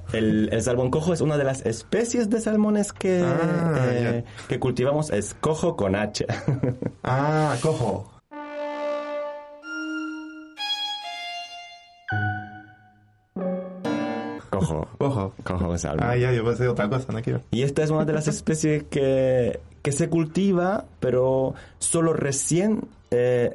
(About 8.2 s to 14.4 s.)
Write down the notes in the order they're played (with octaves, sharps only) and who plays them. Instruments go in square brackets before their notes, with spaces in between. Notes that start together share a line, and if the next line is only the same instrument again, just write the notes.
[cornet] D4 [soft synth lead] D5
[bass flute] D#4 [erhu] F6
[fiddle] G#5
F5
[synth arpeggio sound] G#2 F#5 F#6
F#3 G4 C#5
[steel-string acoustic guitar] A2 A#3 D4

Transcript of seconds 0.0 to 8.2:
El, el salmón cojo es una de las especies de salmones que, Ah, eh, que cultivamos. Es cojo con H. Ah, cojo.